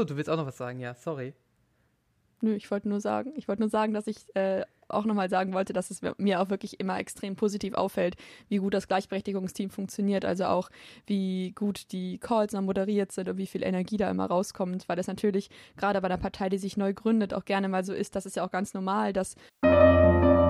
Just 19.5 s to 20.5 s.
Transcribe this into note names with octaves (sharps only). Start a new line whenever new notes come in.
F2 D#5
D5
F2 D#5
F3
F2 D5